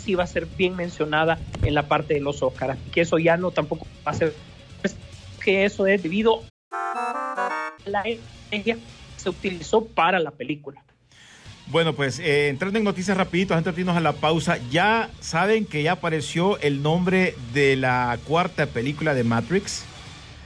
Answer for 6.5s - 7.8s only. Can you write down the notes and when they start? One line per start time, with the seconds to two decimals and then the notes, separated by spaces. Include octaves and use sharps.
6.72 F4 G4 A4
6.94 A#3 B3 E6
7.13 C4 D4
7.37 G3 B3 B4 C#5
7.49 D#4 A#4 A5 C#6